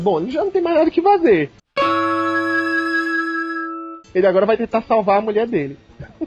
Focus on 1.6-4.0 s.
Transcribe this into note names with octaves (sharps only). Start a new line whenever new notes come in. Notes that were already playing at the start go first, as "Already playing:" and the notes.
E4 C#5 E6 G#6